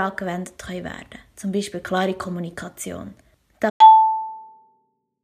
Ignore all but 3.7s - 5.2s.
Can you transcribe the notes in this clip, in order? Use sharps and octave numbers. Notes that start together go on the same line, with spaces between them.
A5